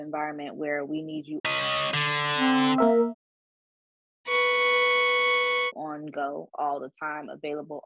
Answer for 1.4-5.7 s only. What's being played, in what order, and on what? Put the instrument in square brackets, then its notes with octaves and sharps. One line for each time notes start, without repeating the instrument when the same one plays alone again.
[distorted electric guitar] C#4 D#5
D3
[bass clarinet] C4
[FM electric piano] A#3 A#4 E5
[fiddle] B4 C#6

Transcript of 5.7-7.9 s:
on go all the time, available